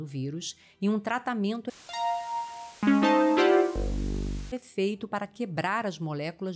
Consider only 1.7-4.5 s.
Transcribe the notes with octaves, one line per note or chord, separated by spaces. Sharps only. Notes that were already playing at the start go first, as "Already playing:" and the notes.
F5 A#5
G#3 C#4
A3 D#4 C5 A5
E4 F4 G4 C5 D5 F#5
G1